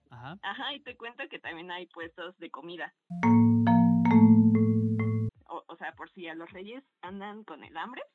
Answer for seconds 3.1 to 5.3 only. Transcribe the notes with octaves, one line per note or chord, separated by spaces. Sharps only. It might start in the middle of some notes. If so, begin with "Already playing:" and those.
Already playing: F3
A2 A#3
F3 A#3
A#3
A2 A3
A2
A2